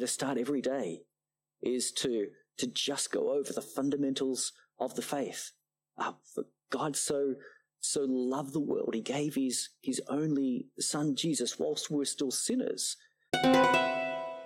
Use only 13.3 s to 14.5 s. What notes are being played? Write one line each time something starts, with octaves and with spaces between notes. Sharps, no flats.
F#5
C4
B4
F#5
E5